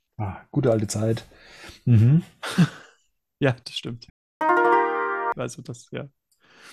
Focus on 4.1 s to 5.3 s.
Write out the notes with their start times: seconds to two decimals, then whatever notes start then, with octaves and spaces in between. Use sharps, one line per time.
4.41 D#4
4.49 F4
4.57 A#4
4.64 A#3
4.72 G4